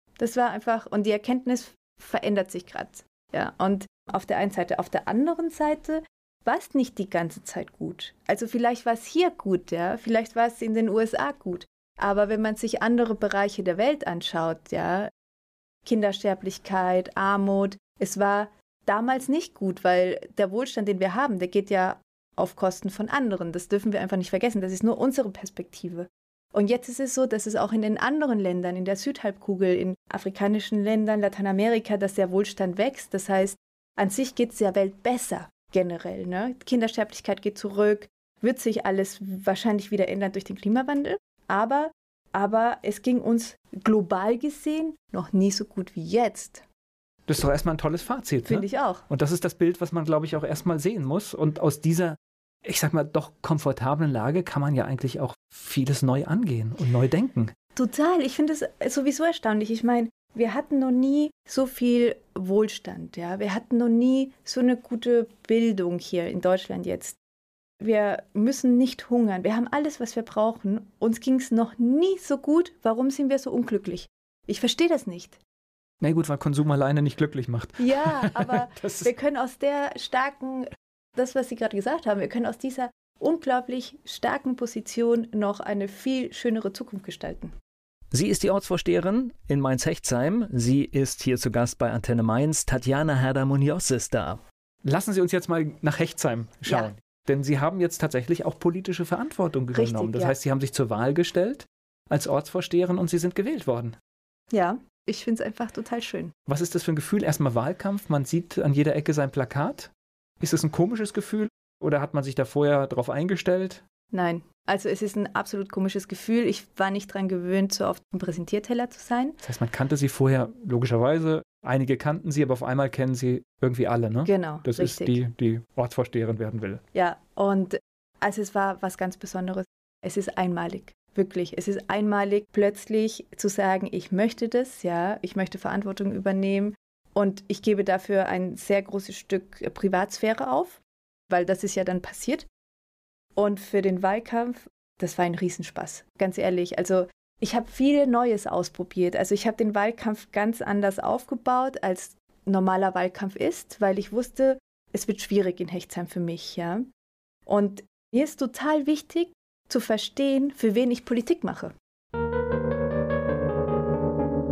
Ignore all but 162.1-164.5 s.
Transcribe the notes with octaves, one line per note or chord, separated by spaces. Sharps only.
D#2 A#4
B4
D#2 C5
C#5
D#2 D5
C#5
D3 C5
G#4
D#2 G#4
D4
D#2
C#4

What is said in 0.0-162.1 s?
Das war einfach, und die Erkenntnis verändert sich gerade. Ja, und auf der einen Seite. Auf der anderen Seite war es nicht die ganze Zeit gut. Also vielleicht war es hier gut, ja, vielleicht war es in den USA gut. Aber wenn man sich andere Bereiche der Welt anschaut, ja, Kindersterblichkeit, Armut, es war damals nicht gut, weil der Wohlstand, den wir haben, der geht ja auf Kosten von anderen. Das dürfen wir einfach nicht vergessen. Das ist nur unsere Perspektive. Und jetzt ist es so, dass es auch in den anderen Ländern, in der Südhalbkugel, in afrikanischen Ländern, Lateinamerika, dass der Wohlstand wächst. Das heißt, an sich geht es der Welt besser generell. Ne? Kindersterblichkeit geht zurück, wird sich alles wahrscheinlich wieder ändern durch den Klimawandel. Aber, aber es ging uns global gesehen noch nie so gut wie jetzt. Das ist doch erstmal ein tolles Fazit. Finde ne? ich auch. Und das ist das Bild, was man, glaube ich, auch erstmal sehen muss. Und aus dieser, ich sag mal, doch komfortablen Lage kann man ja eigentlich auch vieles neu angehen und neu denken. Total. Ich finde es sowieso erstaunlich. Ich meine, wir hatten noch nie so viel Wohlstand, ja. Wir hatten noch nie so eine gute Bildung hier in Deutschland jetzt. Wir müssen nicht hungern. Wir haben alles, was wir brauchen. Uns ging es noch nie so gut. Warum sind wir so unglücklich? Ich verstehe das nicht. Na gut, weil Konsum alleine nicht glücklich macht. Ja, aber wir können aus der starken, das, was Sie gerade gesagt haben, wir können aus dieser unglaublich starken Position noch eine viel schönere Zukunft gestalten. Sie ist die Ortsvorsteherin in Mainz-Hechtsheim. Sie ist hier zu Gast bei Antenne Mainz. Tatjana Herder-Munoz ist da. Lassen Sie uns jetzt mal nach Hechtsheim schauen. Ja. Denn Sie haben jetzt tatsächlich auch politische Verantwortung Richtig, genommen. Das ja. heißt, Sie haben sich zur Wahl gestellt als Ortsvorsteherin und Sie sind gewählt worden. Ja, ich finde es einfach total schön. Was ist das für ein Gefühl? Erstmal Wahlkampf, man sieht an jeder Ecke sein Plakat. Ist es ein komisches Gefühl oder hat man sich da vorher darauf eingestellt? Nein, also es ist ein absolut komisches Gefühl. Ich war nicht daran gewöhnt, so oft im Präsentierteller zu sein. Das heißt, man kannte sie vorher logischerweise. Einige kannten sie, aber auf einmal kennen sie irgendwie alle, ne? Genau. Das richtig. ist die, die Ortsvorsteherin werden will. Ja, und also es war was ganz Besonderes. Es ist einmalig. Wirklich, es ist einmalig, plötzlich zu sagen, ich möchte das, ja, ich möchte Verantwortung übernehmen und ich gebe dafür ein sehr großes Stück Privatsphäre auf, weil das ist ja dann passiert. Und für den Wahlkampf, das war ein Riesenspaß, ganz ehrlich. Also ich habe viel Neues ausprobiert. Also ich habe den Wahlkampf ganz anders aufgebaut, als normaler Wahlkampf ist, weil ich wusste, es wird schwierig in Hechtsheim für mich, ja. Und mir ist total wichtig, zu verstehen, für wen ich Politik mache.